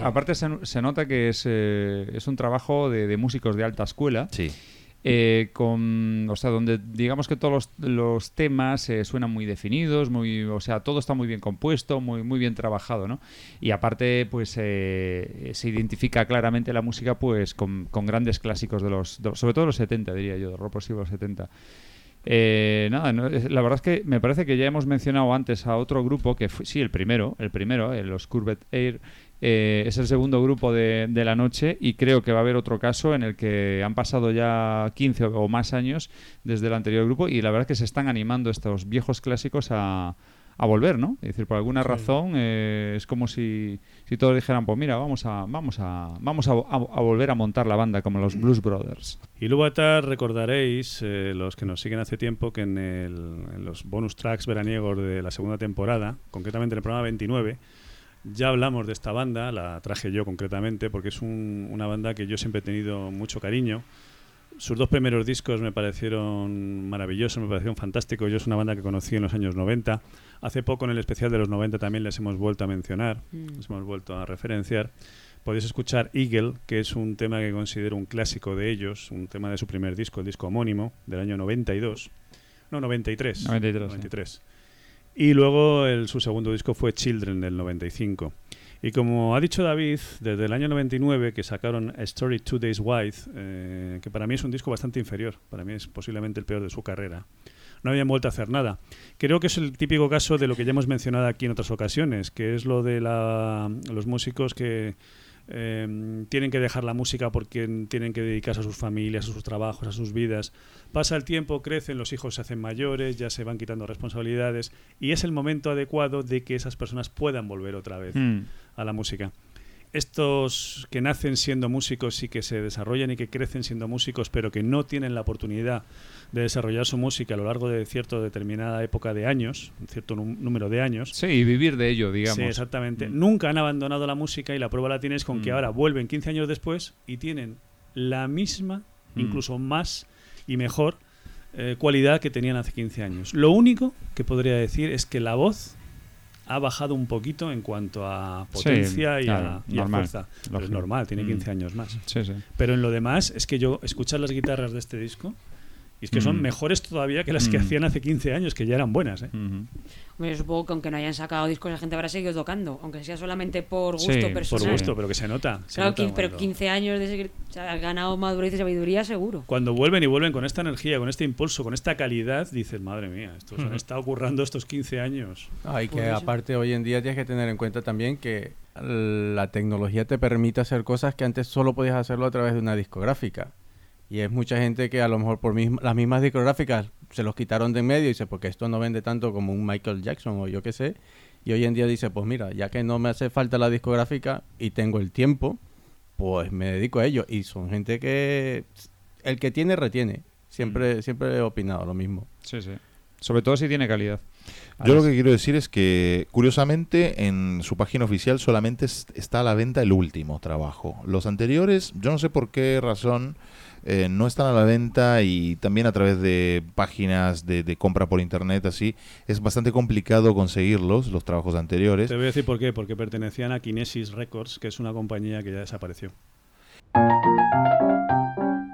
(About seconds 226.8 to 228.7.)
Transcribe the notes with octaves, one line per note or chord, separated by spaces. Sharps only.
A#2 G#5
A#5
F3 A#3 A#5
G#5
C3 F5
F5
E5
G3 C#4
F5
C3 G5
G3 C#4